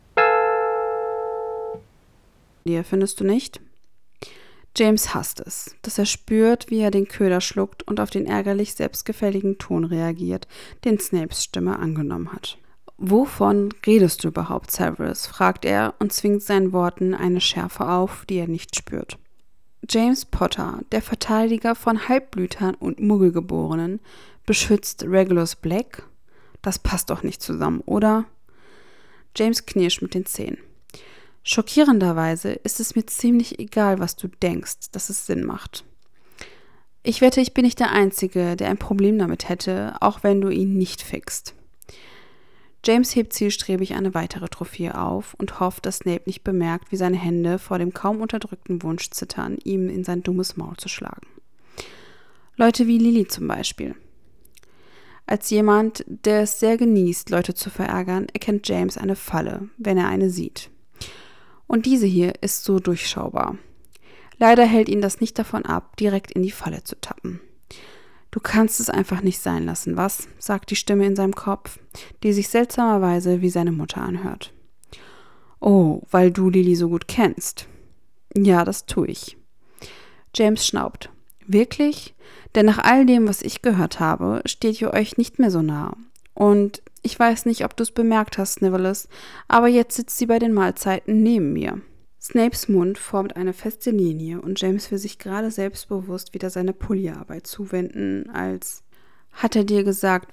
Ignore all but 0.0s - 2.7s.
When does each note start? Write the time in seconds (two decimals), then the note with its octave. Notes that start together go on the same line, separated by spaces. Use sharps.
0.17 A4 B4 F5 G#5 A5 E6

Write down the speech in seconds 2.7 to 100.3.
dir, findest du nicht? James hasst es, dass er spürt, wie er den Köder schluckt und auf den ärgerlich selbstgefälligen Ton reagiert, den Snapes Stimme angenommen hat. Wovon redest du überhaupt, Severus? fragt er und zwingt seinen Worten eine Schärfe auf, die er nicht spürt. James Potter, der Verteidiger von Halbblütern und Muggelgeborenen, beschützt Regulus Black? Das passt doch nicht zusammen, oder? James knirscht mit den Zähnen. Schockierenderweise ist es mir ziemlich egal, was du denkst, dass es Sinn macht. Ich wette, ich bin nicht der Einzige, der ein Problem damit hätte, auch wenn du ihn nicht fixst. James hebt zielstrebig eine weitere Trophäe auf und hofft, dass Snape nicht bemerkt, wie seine Hände vor dem kaum unterdrückten Wunsch zittern, ihm in sein dummes Maul zu schlagen. Leute wie Lily zum Beispiel. Als jemand, der es sehr genießt, Leute zu verärgern, erkennt James eine Falle, wenn er eine sieht. Und diese hier ist so durchschaubar. Leider hält ihn das nicht davon ab, direkt in die Falle zu tappen. Du kannst es einfach nicht sein lassen, was? sagt die Stimme in seinem Kopf, die sich seltsamerweise wie seine Mutter anhört. Oh, weil du Lily so gut kennst. Ja, das tue ich. James schnaubt. Wirklich? Denn nach all dem, was ich gehört habe, steht ihr euch nicht mehr so nah. Und ich weiß nicht, ob du es bemerkt hast, Nicholas, aber jetzt sitzt sie bei den Mahlzeiten neben mir. Snapes Mund formt eine feste Linie und James will sich gerade selbstbewusst wieder seine Polierarbeit zuwenden, als hat er dir gesagt,